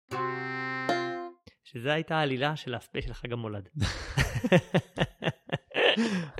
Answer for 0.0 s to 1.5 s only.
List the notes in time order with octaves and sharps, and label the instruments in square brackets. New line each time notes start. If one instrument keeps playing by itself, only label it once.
[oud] C3 F#4 [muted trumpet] C4
[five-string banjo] F4